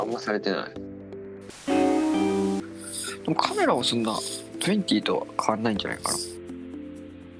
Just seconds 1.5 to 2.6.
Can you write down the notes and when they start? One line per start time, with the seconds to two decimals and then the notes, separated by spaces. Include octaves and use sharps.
1.68 C#4 D#4 F#4 G#4
2.14 G2 G4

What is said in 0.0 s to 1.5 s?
あんまされてない。で